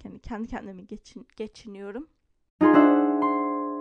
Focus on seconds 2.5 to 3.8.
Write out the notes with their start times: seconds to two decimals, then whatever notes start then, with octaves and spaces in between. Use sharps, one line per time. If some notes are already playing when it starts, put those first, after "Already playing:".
2.61 D#4 F4 G#4 C6
2.73 D4 C5 E5 F#5
3.22 C6